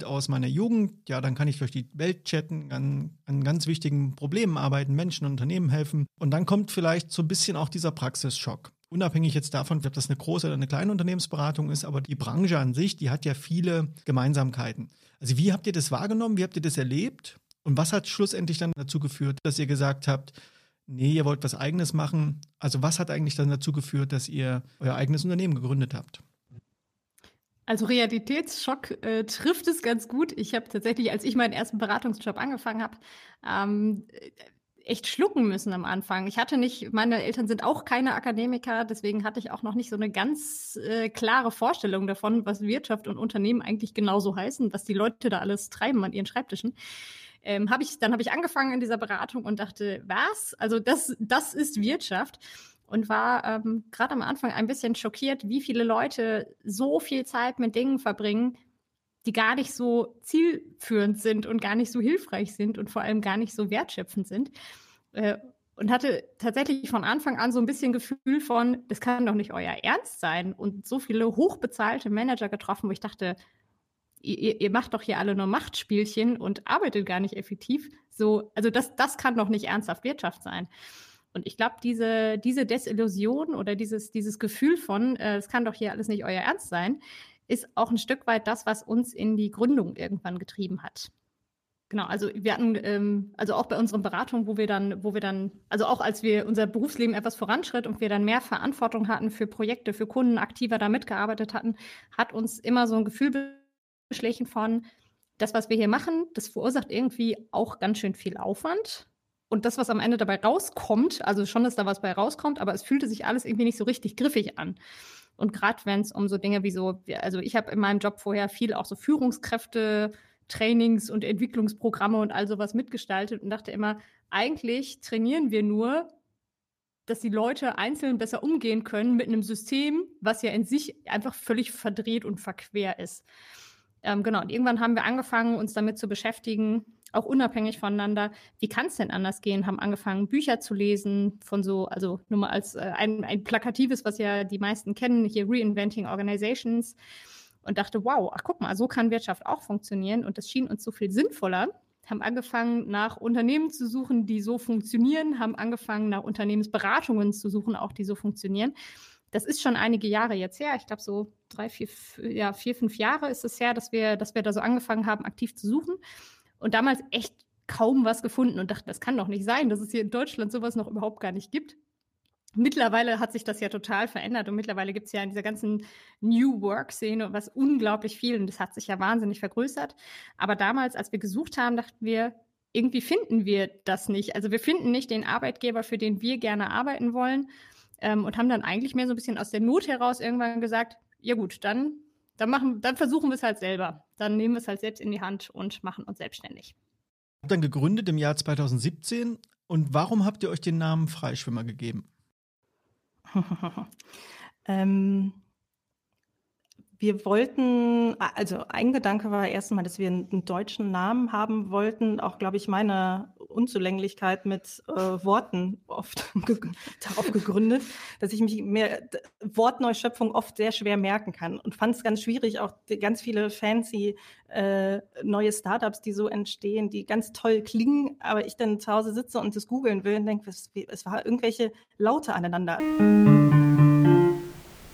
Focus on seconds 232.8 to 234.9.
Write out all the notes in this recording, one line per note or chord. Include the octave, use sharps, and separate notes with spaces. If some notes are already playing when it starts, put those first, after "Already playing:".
Already playing: D#4
G#3
D3
D3
D3
F3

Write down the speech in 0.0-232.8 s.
aus meiner Jugend. Ja, dann kann ich durch die Welt chatten, an, an ganz wichtigen Problemen arbeiten, Menschen und Unternehmen helfen. Und dann kommt vielleicht so ein bisschen auch dieser Praxisschock. Unabhängig jetzt davon, ob das eine große oder eine kleine Unternehmensberatung ist, aber die Branche an sich, die hat ja viele Gemeinsamkeiten. Also wie habt ihr das wahrgenommen? Wie habt ihr das erlebt? Und was hat schlussendlich dann dazu geführt, dass ihr gesagt habt, nee, ihr wollt was eigenes machen? Also was hat eigentlich dann dazu geführt, dass ihr euer eigenes Unternehmen gegründet habt? Also Realitätsschock äh, trifft es ganz gut. Ich habe tatsächlich, als ich meinen ersten Beratungsjob angefangen habe, ähm, echt schlucken müssen am Anfang. Ich hatte nicht, meine Eltern sind auch keine Akademiker, deswegen hatte ich auch noch nicht so eine ganz äh, klare Vorstellung davon, was Wirtschaft und Unternehmen eigentlich genauso heißen, was die Leute da alles treiben an ihren Schreibtischen ähm, habe ich, dann habe ich angefangen in dieser Beratung und dachte, was? Also das, das ist Wirtschaft und war ähm, gerade am Anfang ein bisschen schockiert, wie viele Leute so viel Zeit mit Dingen verbringen, die gar nicht so zielführend sind und gar nicht so hilfreich sind und vor allem gar nicht so wertschöpfend sind. Äh, und hatte tatsächlich von Anfang an so ein bisschen Gefühl von, das kann doch nicht euer Ernst sein. Und so viele hochbezahlte Manager getroffen, wo ich dachte, ihr, ihr macht doch hier alle nur Machtspielchen und arbeitet gar nicht effektiv. So, also das, das kann doch nicht ernsthaft Wirtschaft sein. Und ich glaube, diese, diese Desillusion oder dieses, dieses Gefühl von, äh, das kann doch hier alles nicht euer Ernst sein, ist auch ein Stück weit das, was uns in die Gründung irgendwann getrieben hat. Genau, also wir hatten, ähm, also auch bei unseren Beratungen, wo wir dann, wo wir dann, also auch als wir unser Berufsleben etwas voranschritt und wir dann mehr Verantwortung hatten für Projekte, für Kunden, aktiver da mitgearbeitet hatten, hat uns immer so ein Gefühl geschlichen von, das, was wir hier machen, das verursacht irgendwie auch ganz schön viel Aufwand. Und das, was am Ende dabei rauskommt, also schon, dass da was bei rauskommt, aber es fühlte sich alles irgendwie nicht so richtig griffig an. Und gerade wenn es um so Dinge wie so, also ich habe in meinem Job vorher viel auch so Führungskräfte, Trainings und Entwicklungsprogramme und all sowas mitgestaltet und dachte immer, eigentlich trainieren wir nur, dass die Leute einzeln besser umgehen können mit einem System, was ja in sich einfach völlig verdreht und verquer ist. Ähm, genau, und irgendwann haben wir angefangen, uns damit zu beschäftigen, auch unabhängig voneinander. Wie kann es denn anders gehen? Haben angefangen, Bücher zu lesen von so, also nur mal als äh, ein, ein plakatives, was ja die meisten kennen, hier Reinventing Organizations. Und dachte, wow, ach guck mal, so kann Wirtschaft auch funktionieren. Und das schien uns so viel sinnvoller. Haben angefangen, nach Unternehmen zu suchen, die so funktionieren, haben angefangen, nach Unternehmensberatungen zu suchen, auch die so funktionieren das ist schon einige Jahre jetzt her. Ich glaube, so drei, vier, ja, vier, fünf Jahre ist es her, dass wir, dass wir da so angefangen haben, aktiv zu suchen. Und damals echt kaum was gefunden und dachte, das kann doch nicht sein, dass es hier in Deutschland sowas noch überhaupt gar nicht gibt. Mittlerweile hat sich das ja total verändert und mittlerweile gibt es ja in dieser ganzen New Work-Szene was unglaublich viel und das hat sich ja wahnsinnig vergrößert. Aber damals, als wir gesucht haben, dachten wir, irgendwie finden wir das nicht. Also wir finden nicht den Arbeitgeber, für den wir gerne arbeiten wollen ähm, und haben dann eigentlich mehr so ein bisschen aus der Not heraus irgendwann gesagt, ja gut, dann, dann machen, dann versuchen wir es halt selber. Dann nehmen wir es halt selbst in die Hand und machen uns selbstständig. Habt dann gegründet im Jahr 2017 und warum habt ihr euch den Namen Freischwimmer gegeben? ähm, wir wollten, also ein Gedanke war erstmal, dass wir einen, deutschen Namen haben wollten. Auch, glaube ich, meine Unzulänglichkeit mit äh, Worten oft darauf gegründet, dass ich mich mehr Wortneuschöpfung oft sehr schwer merken kann und fand es ganz schwierig, auch ganz viele fancy äh, neue Startups, die so entstehen, die ganz toll klingen, aber ich dann zu Hause sitze und das googeln will und denke, es, es war irgendwelche Laute aneinander.